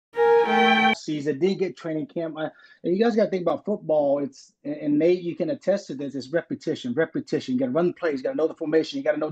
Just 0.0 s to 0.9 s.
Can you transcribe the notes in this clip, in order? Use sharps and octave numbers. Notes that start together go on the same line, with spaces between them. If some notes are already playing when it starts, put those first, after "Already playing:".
A#4 G#5
A3 G5